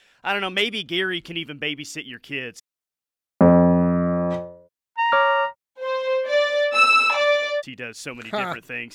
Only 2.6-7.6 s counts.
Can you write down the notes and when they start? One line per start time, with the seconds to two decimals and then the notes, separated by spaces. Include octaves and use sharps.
3.41 F2
4.98 A#5
5.12 C#5 D6 F6
5.81 C5
6.27 D5
6.74 E6
7.16 D5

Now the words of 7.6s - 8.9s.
He does so many different things.